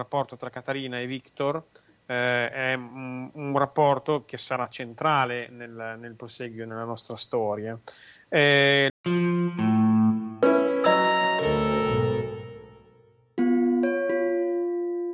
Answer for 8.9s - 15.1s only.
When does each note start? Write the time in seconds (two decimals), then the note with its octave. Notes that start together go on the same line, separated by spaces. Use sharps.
9.06 F3
9.59 A2
10.43 C#4 E4 B4
10.84 F#3 D#5 A#5 E6
11.41 D2 A4 A#4
11.84 B1 G#2
13.38 B3 F4
13.83 C#5
14.10 F4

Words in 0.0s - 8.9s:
rapporto tra Catarina e Victor eh, è un, un rapporto che sarà centrale nel, nel proseguio nella nostra storia. Eh,